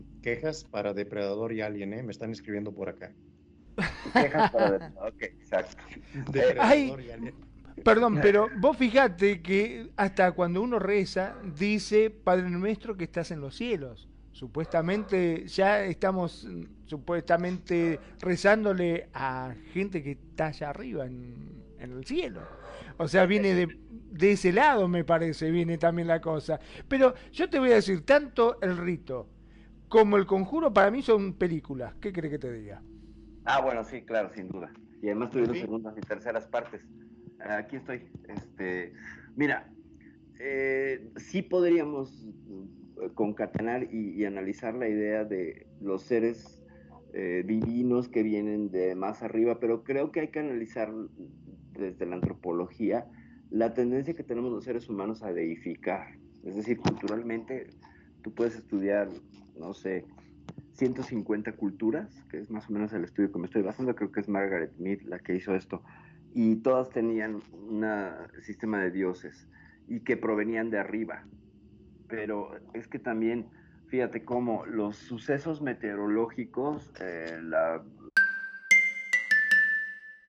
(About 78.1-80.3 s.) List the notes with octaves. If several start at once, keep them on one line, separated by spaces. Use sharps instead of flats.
G6
C7
B6
A6
A6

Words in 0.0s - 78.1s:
quejas para Depredador y Alien, ¿eh? Me están escribiendo por acá. Quejas para... Ok, exacto. Depredador ay. y Alien. Perdón, pero vos fijate que hasta cuando uno reza, dice Padre nuestro que estás en los cielos. Supuestamente ya estamos mm, supuestamente rezándole a gente que está allá arriba en, en el cielo. O sea, viene de, de ese lado, me parece, viene también la cosa. Pero yo te voy a decir, tanto el rito como el conjuro para mí son películas. ¿Qué crees que te diga? Ah, bueno, sí, claro, sin duda. Y además tuvieron Sí. segundas y terceras partes. Aquí estoy. Este, mira, eh, sí podríamos concatenar y, analizar la idea de los seres eh, divinos que vienen de más arriba, pero creo que hay que analizar desde la antropología la tendencia que tenemos los seres humanos a deificar. Es decir, culturalmente tú puedes estudiar, no sé, 150 culturas, que es más o menos el estudio que me estoy basando, creo que es Margaret Mead la que hizo esto, y todas tenían un sistema de dioses y que provenían de arriba. Pero es que también, fíjate cómo los sucesos meteorológicos, eh, la